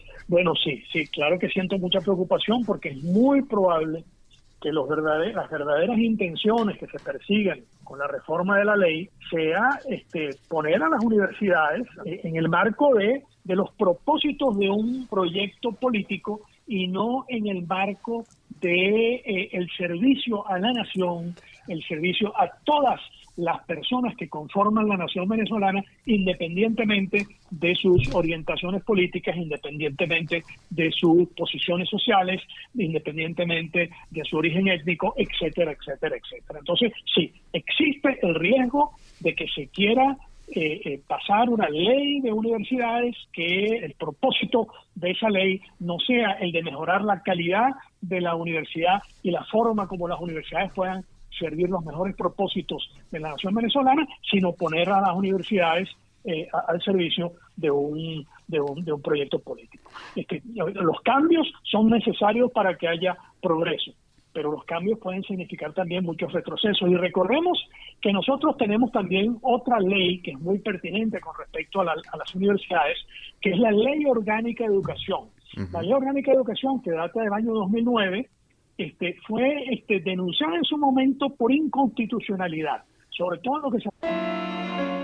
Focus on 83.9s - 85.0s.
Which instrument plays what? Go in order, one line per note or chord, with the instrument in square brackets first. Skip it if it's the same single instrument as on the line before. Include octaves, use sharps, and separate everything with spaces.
[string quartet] F#3 A#3 D4 F4 [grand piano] E4 E5
[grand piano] C#4 C#5